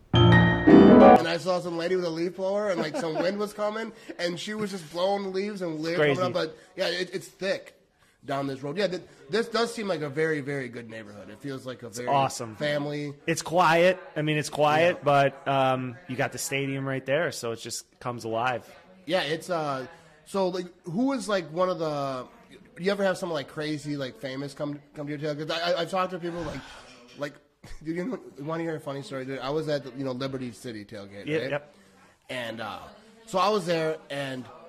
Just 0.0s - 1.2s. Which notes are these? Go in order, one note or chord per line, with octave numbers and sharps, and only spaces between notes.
A#1 G7
A#6
E3 G3 A3 B3
G#3 G4 A4 B4
C#5 F#5 G5 D6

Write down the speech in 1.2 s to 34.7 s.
and I saw some lady with a leaf blower, and like some wind was coming, and she was just blowing the leaves and leaves coming up. But yeah, it, it's thick down this road. Yeah, th- this does seem like a very, very good neighborhood. It feels like a very awesome. family. it's quiet i mean it's quiet Yeah. but um, you got the stadium right there so it just comes alive Yeah, it's uh. So like, who is like one of the? You ever have someone like crazy, like famous, come come to your tailgate? I, I've talked to people like, like, do you, know, want to hear a funny story? Dude, I was at the, you know Liberty City tailgate, Yep, right? yep. And uh, so I was there, and